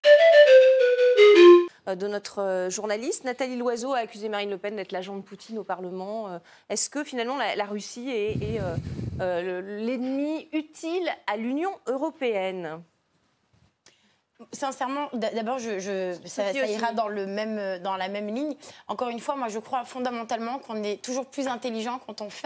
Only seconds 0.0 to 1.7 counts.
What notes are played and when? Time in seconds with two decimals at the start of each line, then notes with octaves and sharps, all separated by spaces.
0.04 D5
0.18 E5
0.32 D5
0.46 C5
0.61 C5
0.79 B4
0.98 B4
1.17 G#4
1.35 F4